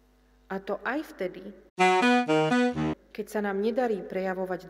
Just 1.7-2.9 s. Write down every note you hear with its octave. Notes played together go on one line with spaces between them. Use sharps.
F#3
B3
D#3
B3
D#2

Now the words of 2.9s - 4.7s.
keď sa nám nedarí prejavovať